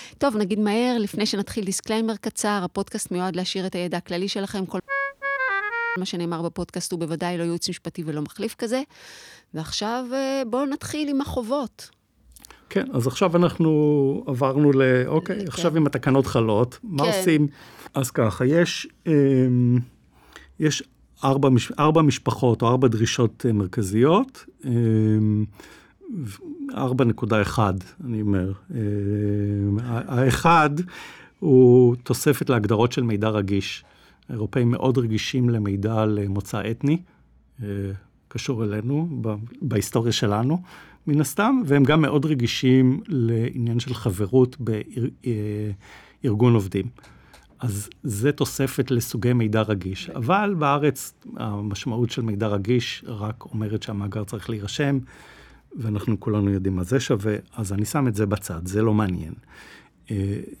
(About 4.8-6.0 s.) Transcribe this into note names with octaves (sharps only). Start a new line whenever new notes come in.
C#5
C#5
C5
G4
G#4
A#4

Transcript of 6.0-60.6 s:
מה שנאמר בפודקאסט הוא בוודאי לא ייעוץ משפטי ולא מחליף כזה. ועכשיו אה, בואו נתחיל עם החובות. כן, אז עכשיו אנחנו עברנו ל... אוקיי, כן. עכשיו אם התקנות חלות, מה כן. עושים? אז ככה, יש, אמ, יש ארבע, ארבע משפחות או ארבע דרישות אה, מרכזיות. 4.1, אמ, אני אומר. אמ, האחד הוא תוספת להגדרות של מידע רגיש. האירופאים מאוד רגישים למידע על מוצא אתני, אה, קשור אלינו, בהיסטוריה שלנו, מן הסתם, והם גם מאוד רגישים לעניין של חברות בארגון אה, עובדים. אז זה תוספת לסוגי מידע רגיש. אבל בארץ המשמעות של מידע רגיש רק אומרת שהמאגר צריך להירשם, ואנחנו כולנו יודעים מה זה שווה, אז אני שם את זה בצד, זה לא מעניין. אה,